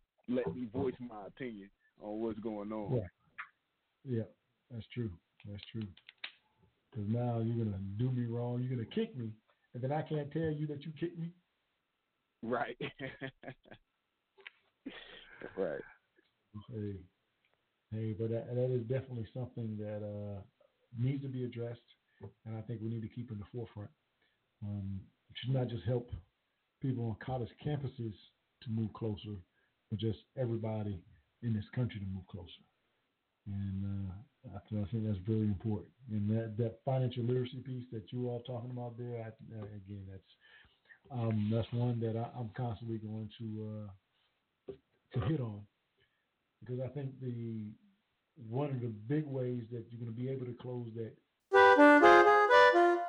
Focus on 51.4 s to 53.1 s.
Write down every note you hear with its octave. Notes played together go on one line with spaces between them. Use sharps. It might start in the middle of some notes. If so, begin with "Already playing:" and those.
G4 B4
D4
F4 G#4 C5
G#4
B4 D5
F4